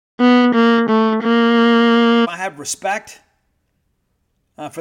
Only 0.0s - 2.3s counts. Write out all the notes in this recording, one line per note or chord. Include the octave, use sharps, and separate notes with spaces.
B3
A#3
A3
A#3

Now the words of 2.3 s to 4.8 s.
I have respect for